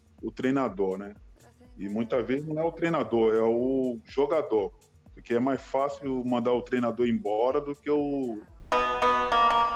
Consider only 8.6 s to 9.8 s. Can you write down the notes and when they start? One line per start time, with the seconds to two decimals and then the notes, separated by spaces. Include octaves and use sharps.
8.72 B2 B3
9.02 B2 B3
9.32 A#3
9.50 A#3